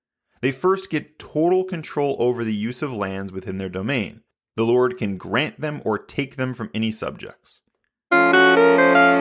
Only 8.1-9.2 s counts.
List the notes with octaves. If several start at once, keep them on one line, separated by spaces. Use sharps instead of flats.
F3 A3 C#4 F4
F#4
A#4
C5
F5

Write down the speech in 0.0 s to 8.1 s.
They first get total control over the use of lands within their domain. The Lord can grant them or take them from any subjects.